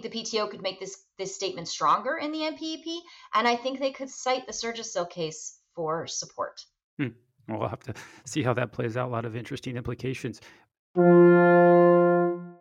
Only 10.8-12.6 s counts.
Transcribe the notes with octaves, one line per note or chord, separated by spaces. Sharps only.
F3 F4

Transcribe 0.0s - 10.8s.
the PTO could make this this statement stronger in the MPEP, and I think they could cite the Surgisil case for support. Hmm. We'll have to see how that plays out. A lot of interesting implications.